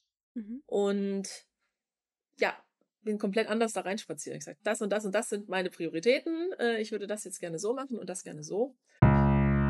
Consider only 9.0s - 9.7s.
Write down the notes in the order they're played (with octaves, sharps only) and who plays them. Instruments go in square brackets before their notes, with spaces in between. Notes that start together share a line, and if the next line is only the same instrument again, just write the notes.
[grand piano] C#2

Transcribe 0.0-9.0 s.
Mhm. Und ja, bin komplett anders da reinspaziert. Ich sage, das und das und das sind meine Prioritäten. Äh, ich würde das jetzt gerne so machen und das gerne so.